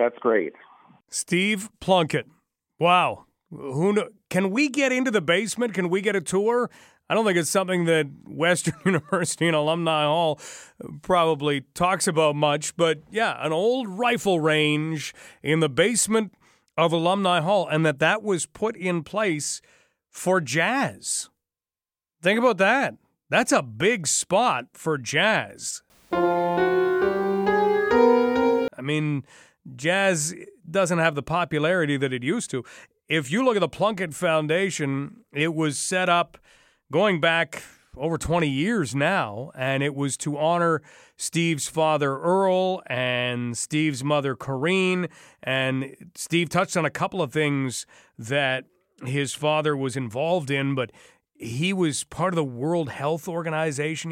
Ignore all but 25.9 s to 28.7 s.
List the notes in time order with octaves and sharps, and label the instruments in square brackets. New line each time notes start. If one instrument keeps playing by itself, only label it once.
[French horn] F3 [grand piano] F4
[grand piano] F#4
[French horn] G3 [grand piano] G4
[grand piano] G#4
[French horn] B3 [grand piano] A#4
[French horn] C4 [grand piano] A#4